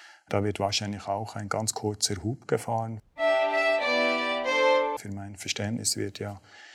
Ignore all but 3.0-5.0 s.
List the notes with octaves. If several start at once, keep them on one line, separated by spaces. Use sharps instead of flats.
D4 G4 E5
E5
B3 E4 G4 D5
D4 A4 C5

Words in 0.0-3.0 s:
Da wird wahrscheinlich auch ein ganz kurzer Hub gefahren.